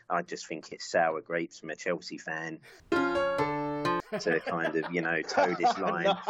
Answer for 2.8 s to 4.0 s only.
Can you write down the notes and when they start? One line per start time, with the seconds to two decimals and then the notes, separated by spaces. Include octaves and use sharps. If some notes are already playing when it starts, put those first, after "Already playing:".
2.92 F3 C#4 F4
3.15 C#5
3.38 D3 A4
3.85 F3